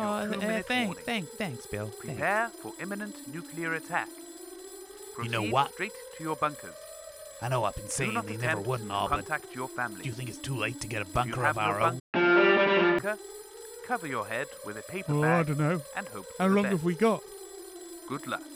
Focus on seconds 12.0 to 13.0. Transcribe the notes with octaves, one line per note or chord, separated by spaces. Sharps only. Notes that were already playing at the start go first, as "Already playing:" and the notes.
F3
G3
G3
G3
F3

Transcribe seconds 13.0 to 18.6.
bunker? Cover your head with a paper Oh, I don't know. and hope How long best. have we got? Good luck.